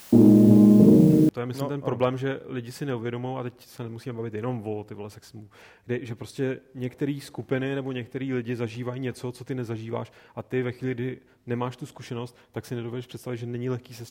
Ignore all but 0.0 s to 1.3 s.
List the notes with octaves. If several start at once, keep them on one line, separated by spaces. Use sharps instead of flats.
A#2 G#3 D#4
A#2 G#3 D#4
F#1 F#2 D#3 A#3
D#3 A#3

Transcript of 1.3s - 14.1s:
To je, myslím, no, ten problém, ano. že lidi si neuvědomují, a teď se nemusíme bavit jenom o ty vole sexismu, kde, že prostě některé skupiny nebo některý lidi zažívají něco, co ty nezažíváš a ty ve chvíli, kdy nemáš tu zkušenost, tak si nedovedeš představit, že není lehký se s